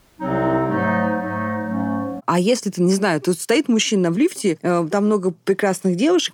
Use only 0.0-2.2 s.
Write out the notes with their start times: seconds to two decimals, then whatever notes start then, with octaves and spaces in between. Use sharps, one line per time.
0.20 C2 C3 F#3 C4 D#4
0.69 G#2 F#3 A3 D#4
1.17 G#2 F#3 A3 D#4
1.65 G#2 F#3 A3 C#4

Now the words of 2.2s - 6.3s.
А если ты, не знаю, тут стоит мужчина в лифте, э, там много прекрасных девушек,